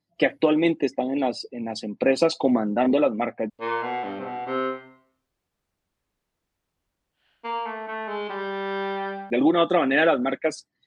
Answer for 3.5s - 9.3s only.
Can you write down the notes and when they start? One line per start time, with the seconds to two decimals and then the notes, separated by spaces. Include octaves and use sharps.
3.61 A#2
3.82 B2
4.03 G2
4.19 C3
4.25 B2
4.47 C3
7.44 A#3
7.66 A3
7.88 A3
8.08 G#3
8.29 G3